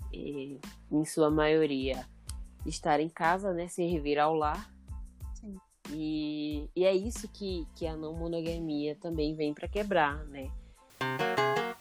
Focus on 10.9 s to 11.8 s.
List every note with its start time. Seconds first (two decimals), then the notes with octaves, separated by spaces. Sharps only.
11.01 C3
11.19 F#3 A#3
11.37 C3 G#4
11.56 F#3 A#3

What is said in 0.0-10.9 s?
eh, em sua maioria, estar em casa, né? Servir ao lar. Sim. E, e é isso que, que a não monogamia também vem para quebrar, né?